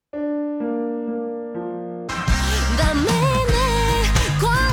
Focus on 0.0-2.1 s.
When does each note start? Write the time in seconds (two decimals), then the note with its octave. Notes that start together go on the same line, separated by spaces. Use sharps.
0.13 D4
0.60 A#3
1.07 A#3
1.54 F3